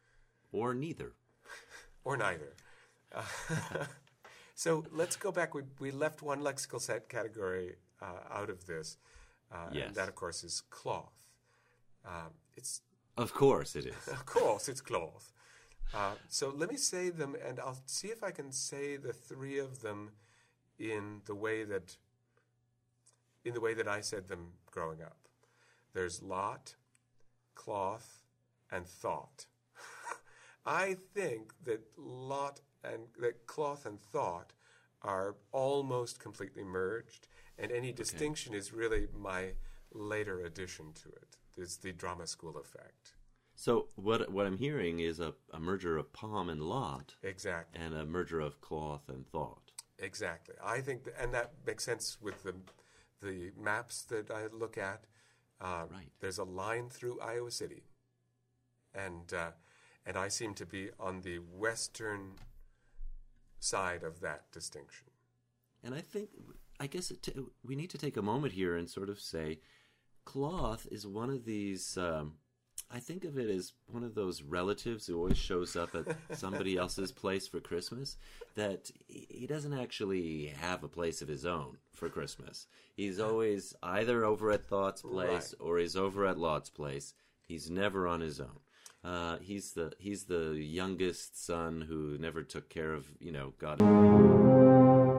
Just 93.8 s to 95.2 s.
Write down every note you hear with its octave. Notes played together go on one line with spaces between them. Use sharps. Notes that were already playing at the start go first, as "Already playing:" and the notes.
Already playing: G#2 G#3
F2 C3
C3 C4